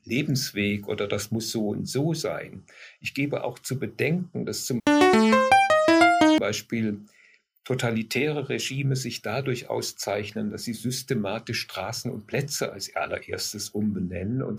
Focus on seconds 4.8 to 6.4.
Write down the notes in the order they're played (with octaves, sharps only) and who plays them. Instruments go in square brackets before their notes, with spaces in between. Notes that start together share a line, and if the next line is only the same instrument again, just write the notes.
[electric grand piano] D4
F#4
A3
C5
G5
D#5
E4
F5
D#4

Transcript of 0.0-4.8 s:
Lebensweg oder das muss so und so sein. Ich gebe auch zu bedenken, dass zum